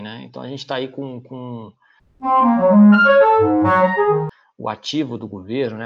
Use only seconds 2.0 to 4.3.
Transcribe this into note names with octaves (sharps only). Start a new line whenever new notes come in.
C4
A#3
F#3
G#3
F6
C#5
A4
G#2
F#3
A#5
G#4
D#3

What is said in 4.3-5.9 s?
o ativo do governo, né?